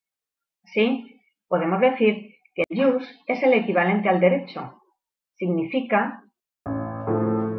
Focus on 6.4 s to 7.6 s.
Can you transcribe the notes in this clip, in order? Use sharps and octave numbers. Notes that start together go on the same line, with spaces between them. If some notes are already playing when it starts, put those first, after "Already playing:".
A1
A2 F3 A3